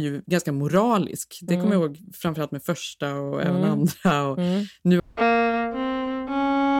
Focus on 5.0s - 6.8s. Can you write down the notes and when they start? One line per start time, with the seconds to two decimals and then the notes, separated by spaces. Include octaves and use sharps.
5.18 A#3
5.73 C4
6.29 C#4